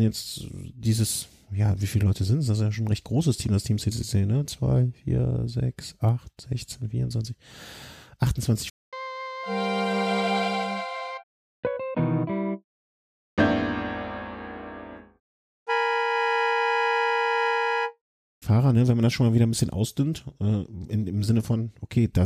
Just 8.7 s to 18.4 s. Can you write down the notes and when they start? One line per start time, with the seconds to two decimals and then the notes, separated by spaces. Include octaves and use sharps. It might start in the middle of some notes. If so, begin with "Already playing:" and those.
8.93 C5
9.47 G3 A#4 F5 G5
11.65 B4 C#5
11.79 C5
11.97 B2 D#3 E3 B3 D#4
12.27 G3 E4
13.38 G#1 E2 A#3 D4 E5 G6
15.68 A#4 G#5 B5